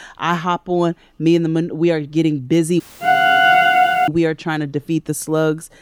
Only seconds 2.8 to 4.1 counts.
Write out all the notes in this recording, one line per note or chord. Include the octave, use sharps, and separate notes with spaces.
F5 F#5